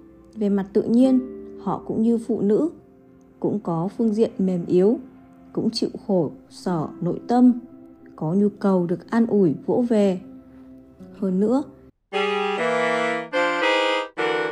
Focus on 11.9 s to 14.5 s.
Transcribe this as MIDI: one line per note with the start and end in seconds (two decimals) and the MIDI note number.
12.13 12.57 55
12.13 12.57 68
12.58 13.24 52
12.58 13.24 58
13.33 13.60 53
13.33 13.60 62
13.33 13.60 67
13.33 13.60 72
13.62 14.00 63
13.62 14.00 64
13.62 14.00 67
13.62 14.00 68
13.62 14.00 71
13.62 14.00 72
14.17 14.48 50
14.17 14.48 52
14.17 14.48 58
14.17 14.48 62
14.17 14.48 66
14.17 14.48 70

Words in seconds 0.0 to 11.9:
Về mặt tự nhiên, họ cũng như phụ nữ, cũng có phương diện mềm yếu, cũng chịu khổ sở nội tâm, có nhu cầu được an ủi, vỗ về. Hơn nữa,